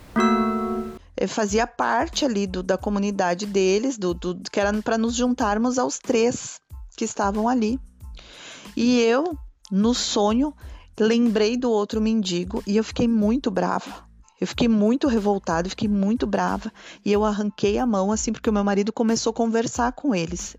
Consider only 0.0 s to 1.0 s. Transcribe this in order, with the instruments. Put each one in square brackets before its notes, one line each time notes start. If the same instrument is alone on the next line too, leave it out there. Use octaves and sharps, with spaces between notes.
[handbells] A3 A#3 F#4 E6